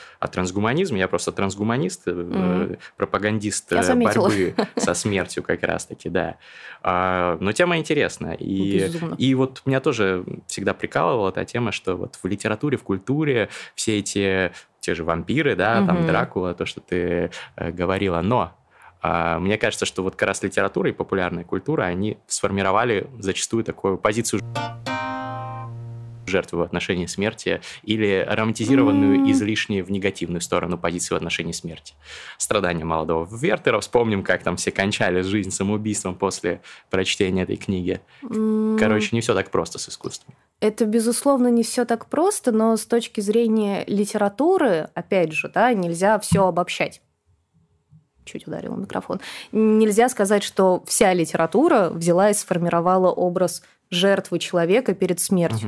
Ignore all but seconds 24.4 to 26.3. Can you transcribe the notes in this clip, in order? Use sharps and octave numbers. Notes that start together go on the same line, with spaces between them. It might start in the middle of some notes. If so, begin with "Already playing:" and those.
Already playing: A#2
A#3 D4
G#2 C4 D#4
A#2